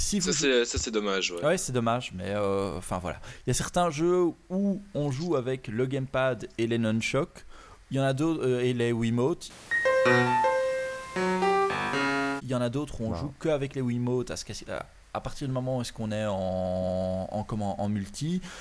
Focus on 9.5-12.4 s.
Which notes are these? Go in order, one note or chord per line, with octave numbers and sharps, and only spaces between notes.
A#6
C5
B2
A5
C5
F#3
G4
G1
C#3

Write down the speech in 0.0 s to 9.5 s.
si vous Ça, c'est ça, c'est dommage, ouais. Ouais, c'est dommage, mais euh, enfin voilà. Il y a certains jeux où on joue avec le gamepad et les nunchuck. Il y en a d'autres euh, et les Wiimote.